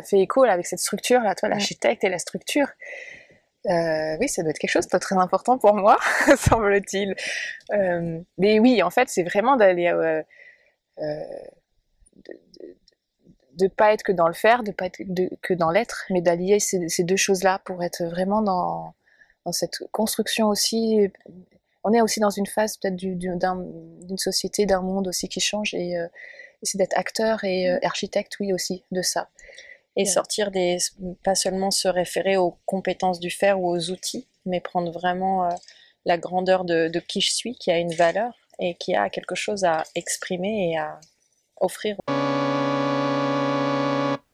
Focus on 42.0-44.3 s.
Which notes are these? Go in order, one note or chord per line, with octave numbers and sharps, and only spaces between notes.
C#3 B3 C#4 D4